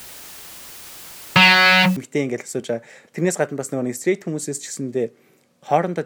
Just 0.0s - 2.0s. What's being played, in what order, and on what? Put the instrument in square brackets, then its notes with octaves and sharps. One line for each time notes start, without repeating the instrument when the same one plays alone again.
[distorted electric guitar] F#3